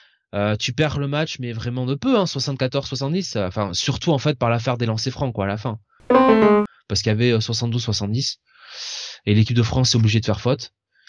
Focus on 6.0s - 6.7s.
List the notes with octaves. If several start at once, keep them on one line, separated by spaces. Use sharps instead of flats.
B3
C4
A3
G#3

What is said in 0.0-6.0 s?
Euh, tu perds le match, mais vraiment de peu, hein, 74-70. Enfin, surtout en fait par l'affaire des lancers francs, quoi, à la fin,